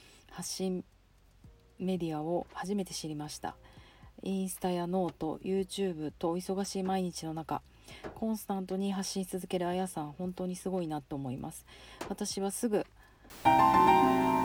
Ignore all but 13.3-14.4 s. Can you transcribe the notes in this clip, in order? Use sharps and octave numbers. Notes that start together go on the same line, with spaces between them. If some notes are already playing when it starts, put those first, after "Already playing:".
C2 G5 A#5
A5 C6
F#3 A5 C6
G5 A#5
C3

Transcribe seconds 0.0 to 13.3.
発信メディアを初めて知りました。インスタや note YouTube と忙しい毎日の中 コンスタントに発信し続けるあやさん本当にすごいなと思います。私はすぐ